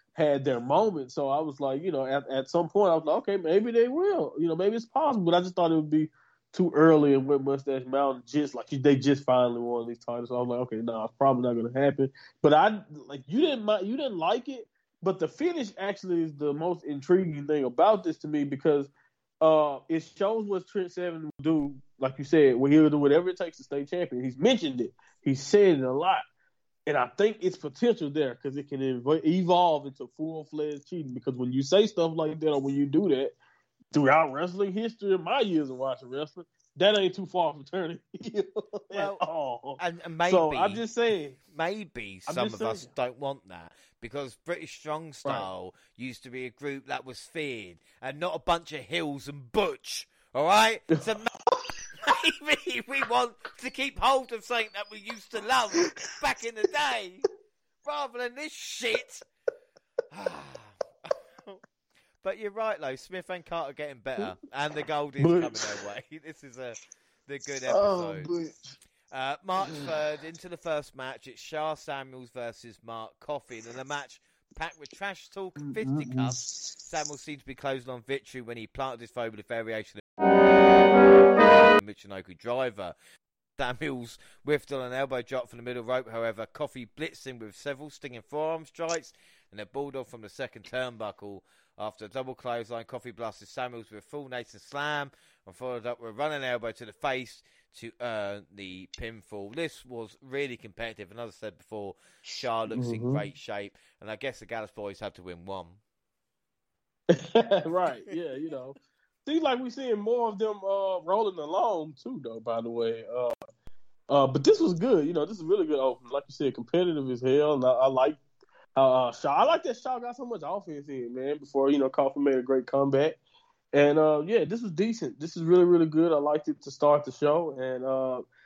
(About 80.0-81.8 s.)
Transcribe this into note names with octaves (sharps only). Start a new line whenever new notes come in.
F#2 G3 B3 D#4 F#5
G3 B3 C#4
G#3 A#3 D#4 B4 D#5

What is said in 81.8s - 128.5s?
of Michinoku driver. Samuels whiffed on an elbow drop from the middle rope, however. Coffey blitzed him with several stinging forearm strikes and a Bulldog from the second turnbuckle after a double clothesline. Coffey blasted Samuels with a full Nathan slam and followed up with a running elbow to the face to earn the pinfall. This was really competitive, and as I said before, Charlotte's mm-hmm. in great shape, and I guess the Gallus boys had to win one. right, yeah, you know. Seems like we're seeing more of them uh, rolling along too, though. By the way, uh, uh, but this was good. You know, this is really good open. Like you said, competitive as hell, and I, I like uh, Sha. I like that Sha got so much offense in, man. Before you know, Coffey made a great comeback, and uh, yeah, this was decent. This is really, really good. I liked it to start the show, and uh,